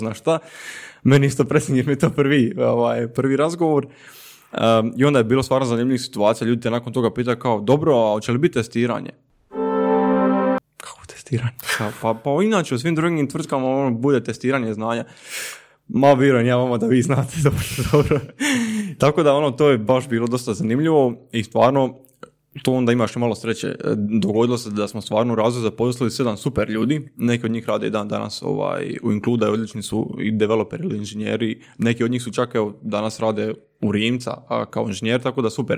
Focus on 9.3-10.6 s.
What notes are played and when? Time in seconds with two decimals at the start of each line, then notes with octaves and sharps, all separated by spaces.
9.53 G3 C4 A4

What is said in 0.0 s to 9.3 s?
zna šta. Meni isto jer mi je to prvi, ovaj, prvi razgovor. Um, I onda je bilo stvarno zanimljivih situacija, ljudi te nakon toga pitaju kao, dobro, a hoće li biti testiranje?